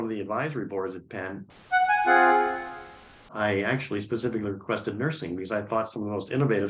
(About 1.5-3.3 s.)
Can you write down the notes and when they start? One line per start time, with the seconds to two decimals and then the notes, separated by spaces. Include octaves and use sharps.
1.72 F#5
1.89 G#5
2.06 C4 F4 G#4 F#5